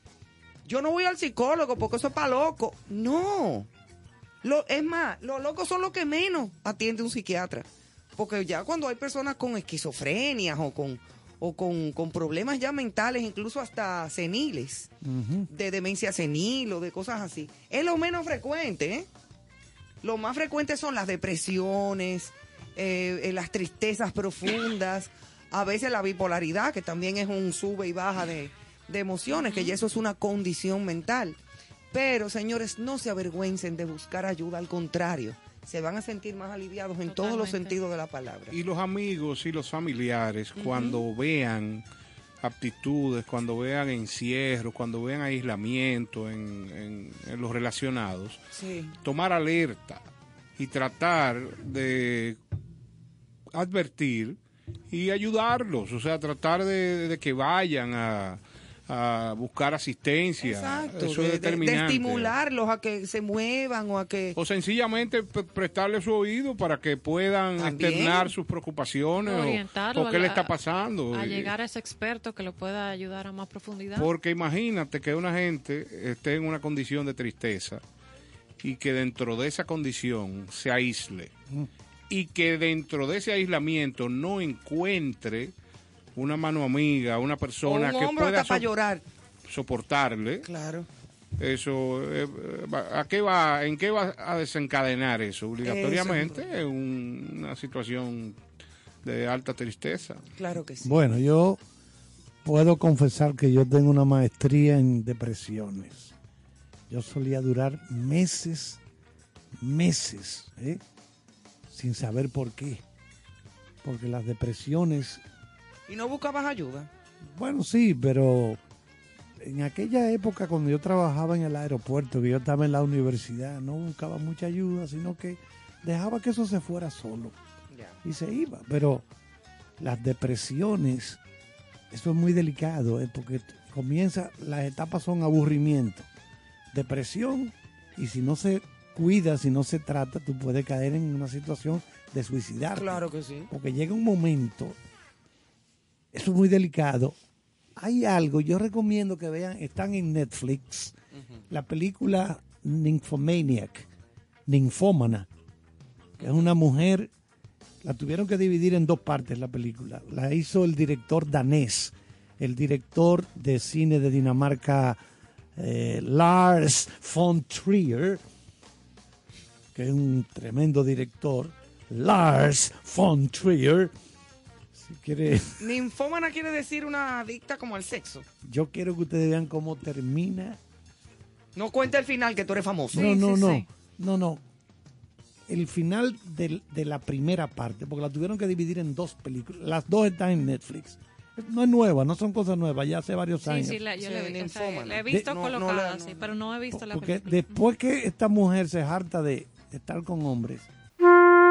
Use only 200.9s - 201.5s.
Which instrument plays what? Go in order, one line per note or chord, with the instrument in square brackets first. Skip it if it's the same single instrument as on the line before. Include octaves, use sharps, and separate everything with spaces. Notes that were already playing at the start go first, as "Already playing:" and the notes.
[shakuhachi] F4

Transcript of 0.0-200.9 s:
Yo no voy al psicólogo porque eso es para loco. No. Lo, es más, los locos son los que menos atiende un psiquiatra. Porque ya cuando hay personas con esquizofrenias o con, o con, con problemas ya mentales, incluso hasta seniles, de demencia senil o de cosas así, es lo menos frecuente. ¿eh? Lo más frecuente son las depresiones, eh, eh, las tristezas profundas, a veces la bipolaridad, que también es un sube y baja de, de emociones, que ya eso es una condición mental. Pero, señores, no se avergüencen de buscar ayuda, al contrario, se van a sentir más aliviados en todos los sentidos de la palabra. Y los amigos y los familiares, cuando vean aptitudes, cuando vean encierros, cuando vean aislamiento en, en- en los relacionados, Sí. tomar alerta y tratar de advertir y ayudarlos, o sea, tratar de, de que vayan a, a buscar asistencia. Exacto, Eso de, es de- de determinante. estimularlos a que se muevan o a que... O sencillamente pre- prestarle su oído para que puedan También. externar sus preocupaciones o- Orientarlo o, qué a le está pasando. A llegar a ese experto que lo pueda ayudar a más profundidad. Porque imagínate que una gente esté en una condición de tristeza y que dentro de esa condición se aísle y que dentro de ese aislamiento no encuentre una mano amiga, una persona un que pueda so- llorar. soportarle. Claro. Eso, eh, va- ¿a qué va, ¿en qué va a desencadenar eso? Obligatoriamente un- una situación de alta tristeza. Claro que sí. Bueno, yo puedo confesar que yo tengo una maestría en depresiones. Yo solía durar meses, meses, ¿eh? sin saber por qué. Porque las depresiones, Y no buscabas ayuda. bueno, sí, pero en aquella época cuando yo trabajaba en el aeropuerto, que yo estaba en la universidad, no buscaba mucha ayuda, sino que dejaba que eso se fuera solo y se iba. Pero las depresiones, eso es muy delicado, ¿eh? porque comienza, las etapas son aburrimiento, depresión, y si no se cuida, si no se trata, tú puedes caer en una situación de suicidar. Claro que sí. Porque llega un momento, eso es muy delicado. Hay algo, yo recomiendo que vean, están en Netflix, la película Nymphomaniac, Ninfómana. que es una mujer, la tuvieron que dividir en dos partes la película. La hizo el director danés, el director de cine de Dinamarca, eh, Lars von Trier, que es un tremendo director. Lars von Trier. Si quiere, Ninfómana quiere decir una adicta como al sexo. yo quiero que ustedes vean cómo termina No cuenta el final que tú eres famoso. no, no, sí, no, sí. no, no. El final del- de la primera parte, porque la tuvieron que dividir en dos películas. Las dos están en Netflix. No es nueva, no son cosas nuevas, ya hace varios Sí, años. sí, la, yo Sí, la he visto. o sea, la he visto De- no, no colocada, sí, no. pero no he visto la Porque película. después que esta mujer se harta de estar con hombres,